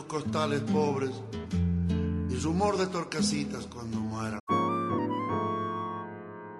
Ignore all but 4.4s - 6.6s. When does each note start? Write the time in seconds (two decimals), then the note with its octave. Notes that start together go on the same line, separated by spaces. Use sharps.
4.48 G#2 F3 A#3 C#4 C#6
4.69 D6
4.89 A2 F#3 B3 D4 C#6
4.98 A#5
5.09 B5
5.19 C6
5.29 G#2 F3 A3 C#6